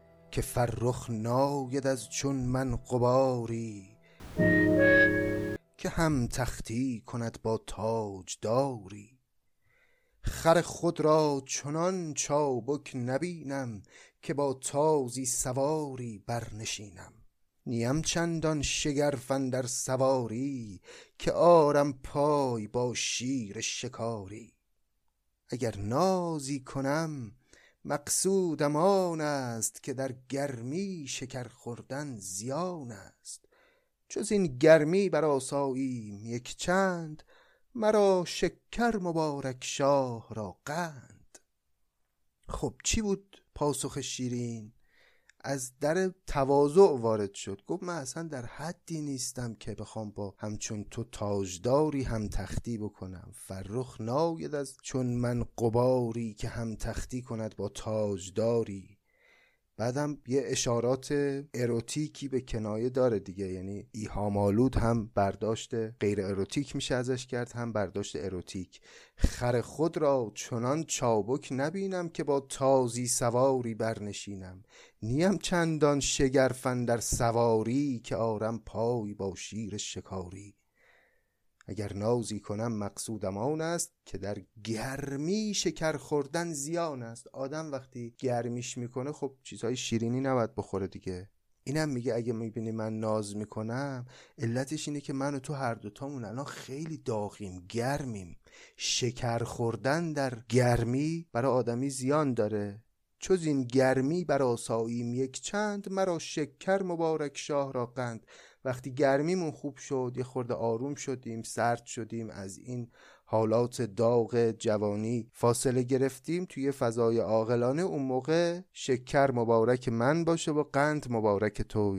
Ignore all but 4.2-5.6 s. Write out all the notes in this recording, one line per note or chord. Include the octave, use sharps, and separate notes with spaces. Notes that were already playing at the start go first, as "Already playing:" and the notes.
G#2 F3 G#3 D#4 D#5
C#5